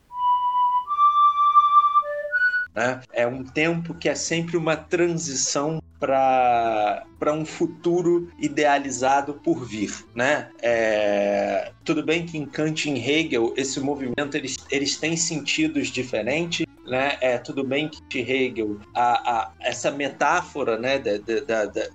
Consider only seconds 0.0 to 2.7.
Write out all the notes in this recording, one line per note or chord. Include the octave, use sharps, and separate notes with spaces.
B5
D6
D5
F#6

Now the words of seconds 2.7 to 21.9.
Né? É um tempo que é sempre uma transição para um futuro idealizado por vir. Né? É, tudo bem que em Kant e em Hegel esse movimento eles, eles têm sentidos diferentes, né, é tudo bem que Hegel, a, a, essa metáfora, né, da, da, da,